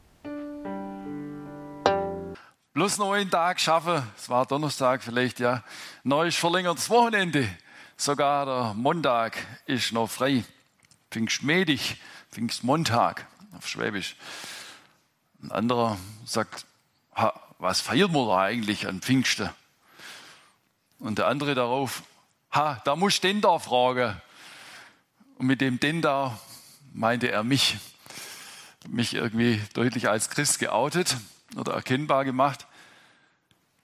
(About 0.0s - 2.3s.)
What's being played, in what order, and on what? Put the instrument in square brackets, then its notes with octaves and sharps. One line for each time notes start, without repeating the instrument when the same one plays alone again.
[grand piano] D4
G3
D3
D4
[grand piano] F2 [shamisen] G3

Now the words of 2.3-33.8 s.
bloß noch einen Tag schaffen, es war Donnerstag vielleicht, ja, ist verlängertes Wochenende, sogar der Montag ist noch frei, Pfingstmedig, Pfingstmontag auf Schwäbisch. Ein anderer sagt, ha, was feiert man da eigentlich an Pfingsten? Und der andere darauf, ha, da muss den da fragen. Und mit dem denn da meinte er mich, mich irgendwie deutlich als Christ geoutet oder erkennbar gemacht.